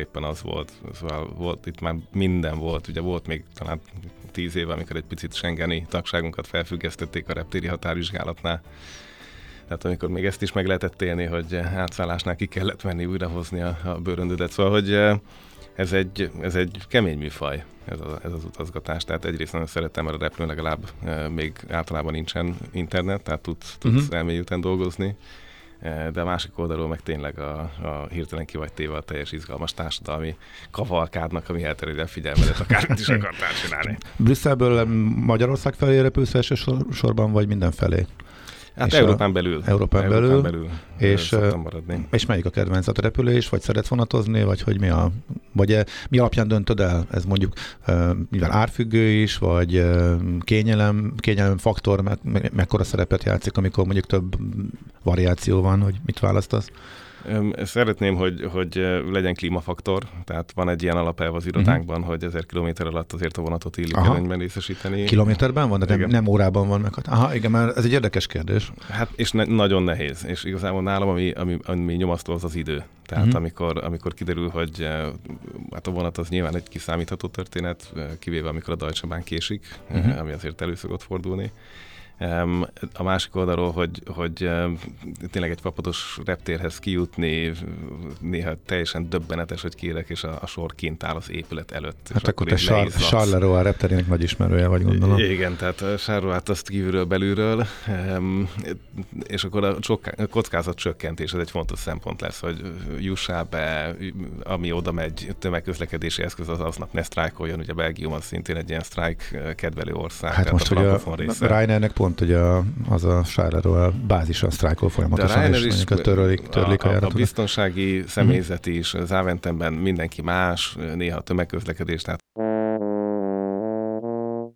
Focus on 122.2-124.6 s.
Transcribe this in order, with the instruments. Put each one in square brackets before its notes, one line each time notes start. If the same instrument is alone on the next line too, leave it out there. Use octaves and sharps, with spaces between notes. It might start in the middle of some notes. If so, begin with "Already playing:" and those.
[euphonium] A2
G#2
G2
A2
A#2